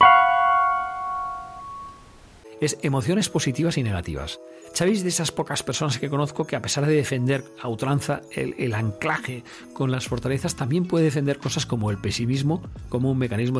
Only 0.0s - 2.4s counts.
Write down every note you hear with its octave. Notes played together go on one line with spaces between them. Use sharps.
F5 F#5 B5 C#6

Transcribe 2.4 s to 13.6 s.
Es emociones positivas y negativas. Xavi es de esas pocas personas que conozco que a pesar de defender a ultranza el, anclaje con las fortalezas, también puede defender cosas como el pesimismo como un mecanismo